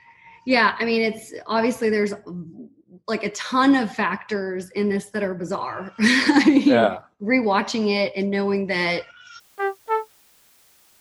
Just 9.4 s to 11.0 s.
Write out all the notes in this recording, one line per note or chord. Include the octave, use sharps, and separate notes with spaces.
G4
A4